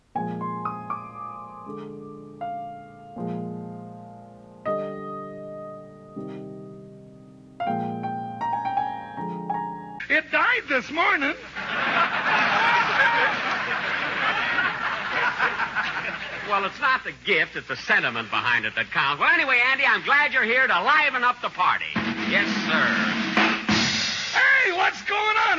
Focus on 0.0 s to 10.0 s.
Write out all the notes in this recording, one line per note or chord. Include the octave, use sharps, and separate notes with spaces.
A#2 F3 G#3 G#5
C6
D#6
D6
D3 G#3
F5
A#2 F3 G#3
D3 G3 D#5
C3 D#3 G3
F5
A#2 F3 G#3 G5
G5
A#5
G#5
G5
G#5
D3 F3 G#3 A#5
G#5
A#5